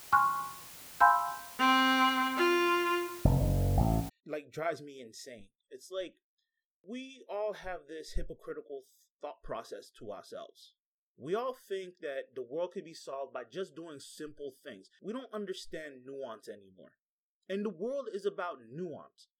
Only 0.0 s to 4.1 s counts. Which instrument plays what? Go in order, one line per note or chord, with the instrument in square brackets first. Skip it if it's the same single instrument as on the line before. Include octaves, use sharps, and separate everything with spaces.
[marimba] G#5 C6 C#6 F6 F#6
F5 G#5 B5 C6 E6 G6
[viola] C4
F4
[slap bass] F1
F#1
A1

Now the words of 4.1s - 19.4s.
like drives me insane. It's like we all have this hypocritical thought process to ourselves. We all think that the world could be solved by just doing simple things. We don't understand nuance anymore. And the world is about nuance.